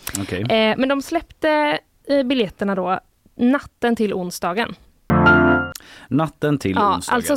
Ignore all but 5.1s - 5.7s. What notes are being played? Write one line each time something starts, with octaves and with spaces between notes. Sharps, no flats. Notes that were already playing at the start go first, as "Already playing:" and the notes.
Already playing: F2 D3 F3 A3
F6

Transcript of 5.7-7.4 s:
Natten till Ja, onsdagen. alltså